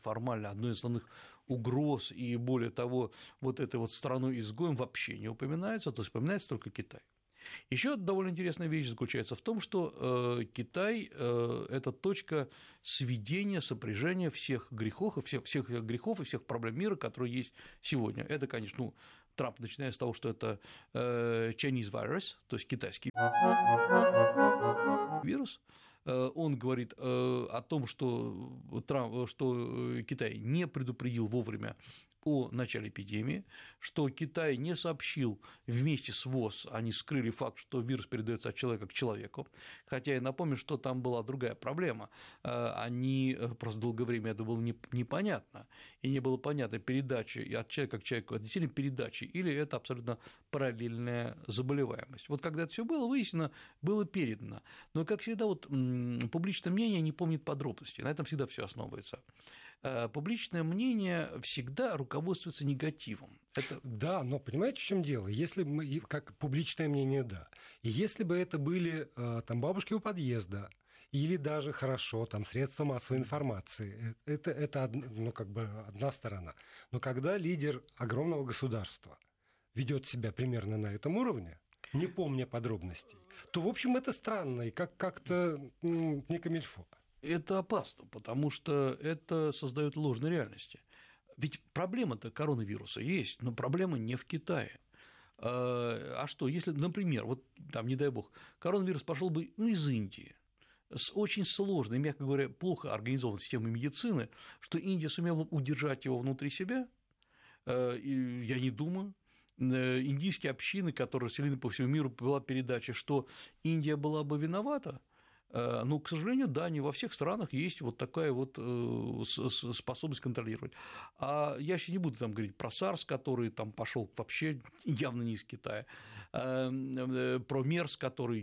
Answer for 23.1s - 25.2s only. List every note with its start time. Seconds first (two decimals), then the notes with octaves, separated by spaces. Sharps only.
23.17 A#2 F#5
23.33 G#5
23.40 F#3 A#3
23.50 G#5
23.65 A#2 G#5
23.76 A#4
23.89 F#3 A#3 B4
24.01 C#5
24.13 A#2 C#5
24.36 G#3 C#4 B4
24.60 A#2 G#4
24.76 A#4
24.84 G#3 C#4
24.92 G#4
25.08 D#3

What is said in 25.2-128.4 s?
вирус, он говорит о том, что, Трамп, что Китай не предупредил вовремя о начале эпидемии, что Китай не сообщил вместе с ВОЗ, они скрыли факт, что вирус передается от человека к человеку, хотя я напомню, что там была другая проблема, э, они э, просто долгое время это было непонятно, и не было понятно, передачи от человека к человеку, это действительно передачи, или это абсолютно параллельная заболеваемость. Вот когда это все было выяснено, было передано, но, как всегда, вот публичное мнение не помнит подробностей, на этом всегда все основывается. Э, публичное мнение всегда руководствуется негативом. Это... Да, но понимаете, в чем дело? Если мы, как публичное мнение, да. И если бы это были э, там бабушки у подъезда, или даже хорошо, там, средства массовой информации. Э, это, это ну, как бы одна сторона. Но когда лидер огромного государства ведет себя примерно на этом уровне, не помня подробностей, то, в общем, это странно и как- как-то не камильфо это опасно, потому что это создает ложные реальности. Ведь проблема-то коронавируса есть, но проблема не в Китае. А, а что, если, например, вот там, не дай бог, коронавирус пошел бы ну, из Индии, с очень сложной, мягко говоря, плохо организованной системой медицины, что Индия сумела удержать его внутри себя, э, я не думаю. Э, индийские общины, которые расселены по всему миру, была передача, что Индия была бы виновата, Э, ну, к сожалению, да, не во всех странах есть вот такая вот э, способность контролировать. А я еще не буду там говорить про САРС, который там пошел вообще явно не из Китая, э, про МЕРС, который